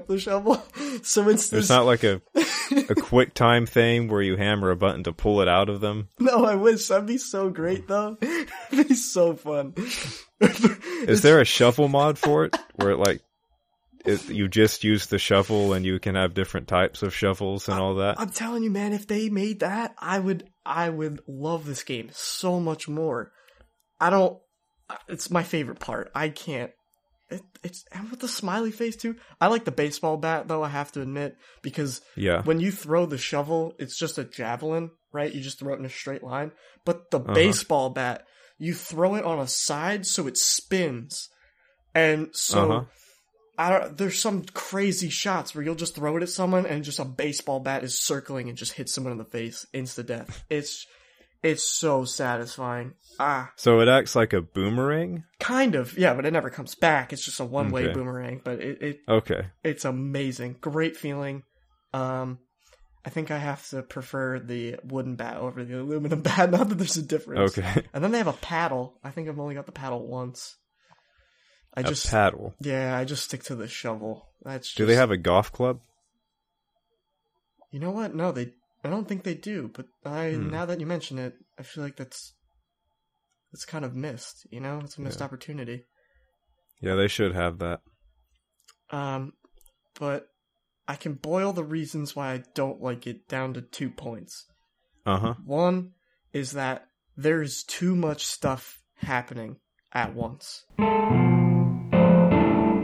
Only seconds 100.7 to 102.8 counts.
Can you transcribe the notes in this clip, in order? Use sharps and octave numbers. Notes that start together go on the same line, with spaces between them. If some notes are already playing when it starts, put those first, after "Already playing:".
G#3 A4
B2 D#3 F3
F3 G#3 A3 B4 C5 D5
G3 A3 C#4 D4 E4 A4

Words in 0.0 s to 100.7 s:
up the shovel. so it's There's not like a a quick time thing where you hammer a button to pull it out of them. no, I wish that'd be so great though. It'd be so fun. Is there a shovel mod for it where it like it, you just use the shovel and you can have different types of shovels and all that? I'm telling you, man, if they made that, I would, I would love this game so much more. I don't. It's my favorite part. I can't. It, it's and with the smiley face too. I like the baseball bat though. I have to admit because Yeah. when you throw the shovel, it's just a javelin, right? You just throw it in a straight line. But the Uh-huh. baseball bat, you throw it on a side so it spins, and so. Uh-huh. I don't, there's some crazy shots where you'll just throw it at someone and just a baseball bat is circling and just hits someone in the face, insta death. It's it's so satisfying. Ah, So it acts like a boomerang? kind of, yeah, but it never comes back. It's just a one way Okay. boomerang, but it, it Okay. it's amazing, great feeling. Um, I think I have to prefer the wooden bat over the aluminum bat. Not that there's a difference. Okay. And then they have a paddle. I think I've only got the paddle once. I a just paddle. yeah, I just stick to the shovel. That's Do they have a golf club? You know what? No, they. I don't think they do. But I Hmm. now that you mention it, I feel like that's that's kind of missed. You know, it's a missed Yeah. opportunity. Yeah, they should have that. Um, but I can boil the reasons why I don't like it down to two points. Uh huh. One is that there's too much stuff happening at once.